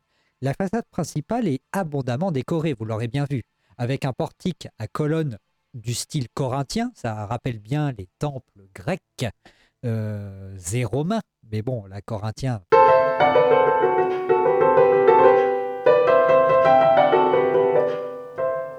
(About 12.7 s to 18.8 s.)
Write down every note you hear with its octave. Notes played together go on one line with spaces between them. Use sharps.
A4 C5
C5 E5
D5 F#5
B4 D5
A4 C5
A4 C5
F#4 A4
F#4
F#4 A4
G4 B4
A4 C5
G4 B4
G4
F#4 A4
C5
G4 B4
B4 D5
C5 E5
C5 E5
C5 E5
E5 G5
E5 G5
D5 F#5
F#4 A4
G4 B4
G4 B4
B4 D5
C5 E5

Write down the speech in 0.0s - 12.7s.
La façade principale est abondamment décorée, vous l'aurez bien vu, avec un portique à colonnes du style corinthien, ça rappelle bien les temples grecs euh, et romains, mais bon, la corinthien